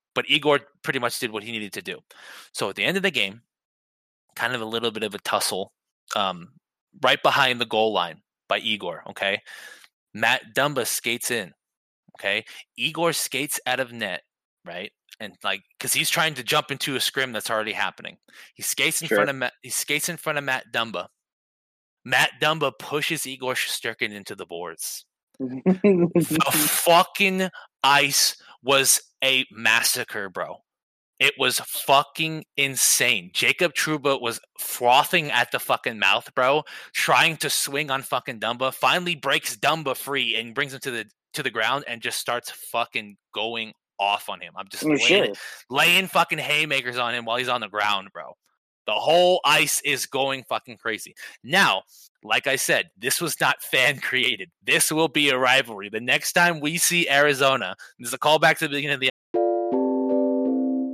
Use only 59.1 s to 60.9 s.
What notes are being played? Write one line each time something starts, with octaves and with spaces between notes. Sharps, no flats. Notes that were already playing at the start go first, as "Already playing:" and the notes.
F4 A4 D5 F5
C4 G4 B4 D5 A5
C4 G4 B4 D5 A5
C4 E4 A4 C5 F5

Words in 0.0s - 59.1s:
But Igor pretty much did what he needed to do. So at the end of the game, kind of a little bit of a tussle, um, right behind the goal line by Igor. Okay, Matt Dumba skates in. Okay, Igor skates out of net. Right, and like because he's trying to jump into a scrim that's already happening. He skates in sure. front of Matt. He skates in front of Matt Dumba. Matt Dumba pushes Igor Shesterkin into the boards. the fucking ice was a massacre, bro. It was fucking insane. Jacob Trouba was frothing at the fucking mouth, bro, trying to swing on fucking Dumba. Finally breaks Dumba free and brings him to the to the ground and just starts fucking going off on him. I'm just oh, laying, laying fucking haymakers on him while he's on the ground, bro. The whole ice is going fucking crazy. Now, like I said, this was not fan created. This will be a rivalry. The next time we see Arizona, this is a callback to the beginning of the